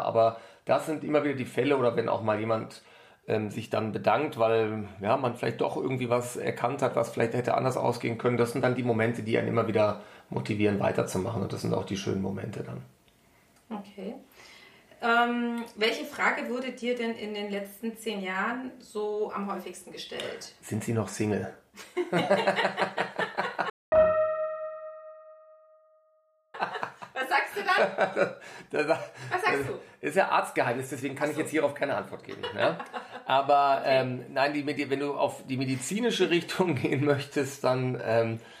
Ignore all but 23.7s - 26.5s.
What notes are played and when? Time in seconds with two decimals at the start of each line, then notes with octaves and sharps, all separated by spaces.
23.92 D#5 E6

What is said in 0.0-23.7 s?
Aber das sind immer wieder die Fälle oder wenn auch mal jemand ähm, sich dann bedankt, weil ja, man vielleicht doch irgendwie was erkannt hat, was vielleicht hätte anders ausgehen können. Das sind dann die Momente, die einen immer wieder motivieren, weiterzumachen. Und das sind auch die schönen Momente dann. Okay. Ähm, welche Frage wurde dir denn in den letzten zehn Jahren so am häufigsten gestellt? Sind Sie noch Single?